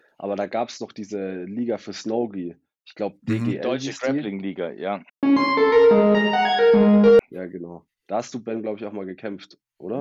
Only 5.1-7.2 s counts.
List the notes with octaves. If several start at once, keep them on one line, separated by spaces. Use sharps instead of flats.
C#4
C6
A4
A#4
G#3
A#5
F#5
G#6
A#4
G#3
A#4